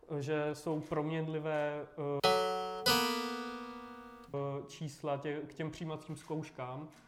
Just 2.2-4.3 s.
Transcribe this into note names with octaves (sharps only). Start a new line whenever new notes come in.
F#3 A4 F#5
A#3 B3 B4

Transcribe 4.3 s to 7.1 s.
čísla tě, k těm přijímacím zkouškám,